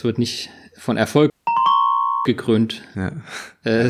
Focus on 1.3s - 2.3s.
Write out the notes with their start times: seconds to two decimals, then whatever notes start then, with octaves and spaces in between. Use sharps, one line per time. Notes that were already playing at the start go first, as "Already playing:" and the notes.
1.47 A#5
1.57 C6
1.66 C#6